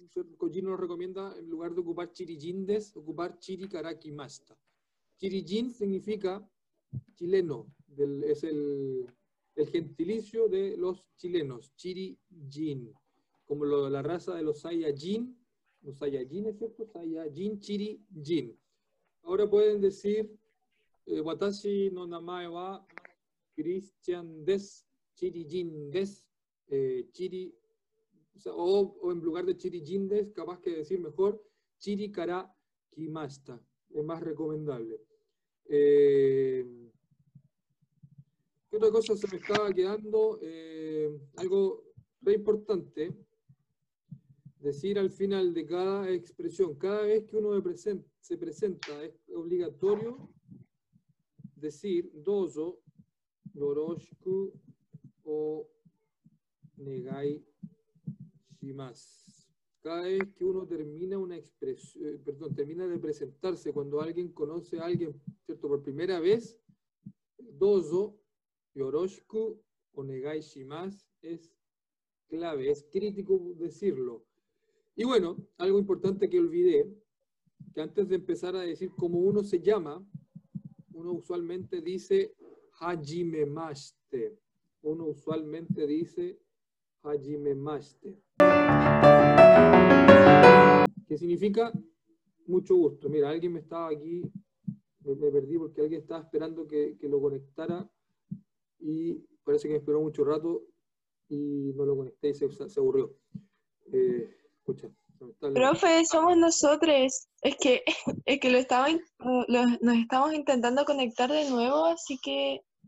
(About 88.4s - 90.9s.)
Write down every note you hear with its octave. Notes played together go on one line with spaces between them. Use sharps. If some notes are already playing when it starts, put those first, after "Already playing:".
Already playing: F#3 D4 D5
D4
D2
D2
D3 D5
D3
F#3 E5
E2
F#3
C#4
G2 C#5
D3
F#3 B4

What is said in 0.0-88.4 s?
Kojin nos recomienda, en lugar de ocupar chirijindes, ocupar chiricarakimasta. Chirijin significa chileno, del- es el, el gentilicio de los chilenos, chirijin, como lo la raza de los Saiyajin, los Saiyajin, ¿es cierto? Saiyajin, chirijin. Ahora pueden decir, eh, watashi no namae wa Christian des, chirijin des, eh, chiri, o, en lugar de chirijindes, capaz que decir mejor chirikara kimasta, es más recomendable. Eh, ¿Qué otra cosa se me estaba quedando? Eh, algo re importante, decir al final de cada expresión, cada vez que uno se presenta, es obligatorio decir dozo, yoroshiku o negai shimasu. Cada vez que uno termina una expresión, eh, perdón, termina de presentarse, cuando alguien conoce a alguien, ¿cierto? Por primera vez, dozo, yoroshiku o negai shimasu es clave, es crítico decirlo. Y bueno, algo importante que olvidé, que antes de empezar a decir cómo uno se llama, uno usualmente dice hajimemashite. Uno usualmente dice hajimemashite,